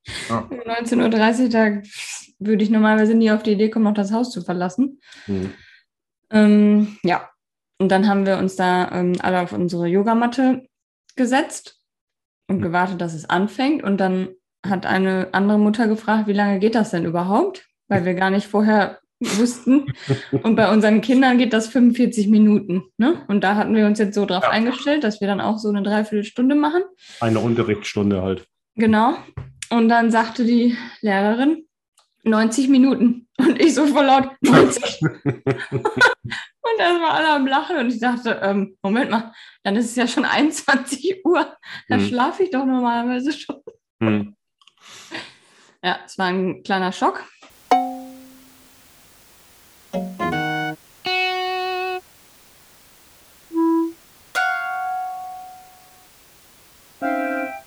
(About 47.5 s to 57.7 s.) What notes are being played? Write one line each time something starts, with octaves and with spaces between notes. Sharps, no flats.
C4 F#5
F#3 G#3 A#3
E2 G#2 F4
D#3 F#5
F#4
E4
C#5 F5 F#5
C4 C#4 D#4 E5 F5 G5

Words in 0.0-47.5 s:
Ja. 19.30 Uhr, da würde ich normalerweise nie auf die Idee kommen, noch das Haus zu verlassen. Mhm. Ähm, ja, und dann haben wir uns da ähm, alle auf unsere Yogamatte gesetzt und mhm. gewartet, dass es anfängt. Und dann hat eine andere Mutter gefragt, wie lange geht das denn überhaupt? Weil wir gar nicht vorher wussten. Und bei unseren Kindern geht das 45 Minuten. Ne? Und da hatten wir uns jetzt so drauf ja. eingestellt, dass wir dann auch so eine Dreiviertelstunde machen. Eine Unterrichtsstunde halt. Genau. Und dann sagte die Lehrerin, 90 Minuten. Und ich so voll laut, 90. und das war alle am Lachen und ich dachte, ähm, Moment mal, dann ist es ja schon 21 Uhr. Da hm. schlafe ich doch normalerweise schon. Hm. Ja, es war ein kleiner Schock.